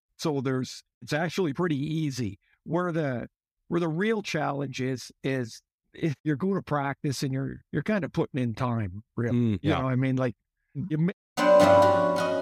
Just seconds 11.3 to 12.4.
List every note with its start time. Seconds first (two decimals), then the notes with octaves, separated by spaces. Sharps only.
11.37 F#3 B3 D4 C5 F#5 G5
11.60 G2 F3 G3 C#4 D4 E4
11.82 F#4 F5
12.16 C#4 F#4 D#5